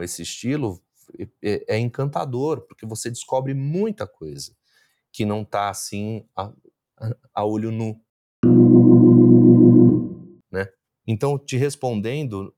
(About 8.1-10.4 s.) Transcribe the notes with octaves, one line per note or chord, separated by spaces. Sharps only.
B2 F3 G3 B3 D#4 F4